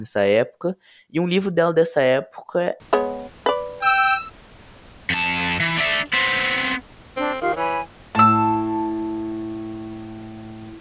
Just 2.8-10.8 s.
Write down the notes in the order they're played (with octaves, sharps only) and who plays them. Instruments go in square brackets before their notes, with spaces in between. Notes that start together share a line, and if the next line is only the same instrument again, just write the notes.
[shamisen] G#3 B3 C#5
B4 D5
[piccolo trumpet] G5 [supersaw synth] E6
[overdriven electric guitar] F2 A5
E3
D4 E5
B3 C4
[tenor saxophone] C4 [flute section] D4
[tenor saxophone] D#3 [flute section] F4 G4 F5
[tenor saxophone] E3 [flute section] C#5 G#5 B5
[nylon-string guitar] A2 [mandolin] A5 E6